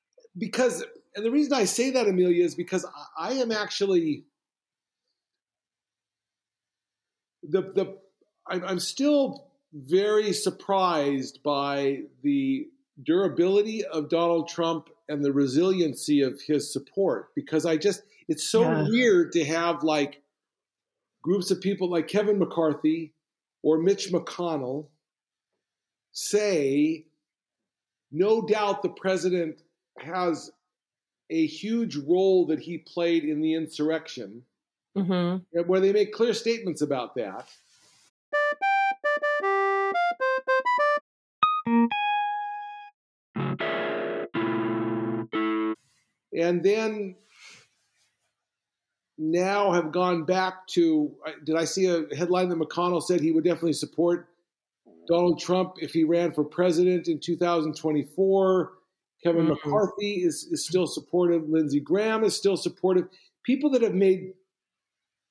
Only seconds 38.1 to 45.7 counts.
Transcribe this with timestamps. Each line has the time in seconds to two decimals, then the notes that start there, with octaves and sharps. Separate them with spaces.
38.33 D5
38.62 G5
39.04 D5
39.22 D5
39.42 G4
39.94 F5
40.21 C5
40.48 C5
40.66 B5
40.79 D5
41.43 D#6
41.67 A#3
41.91 G#5
43.36 A2 C#3 F#3
43.60 F4 G#4 A#4 C#5 D5 E5
44.35 B2 A3 E4 F4
45.33 E4 A4